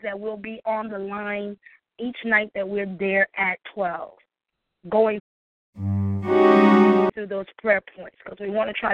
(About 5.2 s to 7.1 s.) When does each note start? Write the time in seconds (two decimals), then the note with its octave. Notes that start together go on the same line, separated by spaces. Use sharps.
5.78 G2
6.26 G3 G#3 C#4 D#4 F#4 G4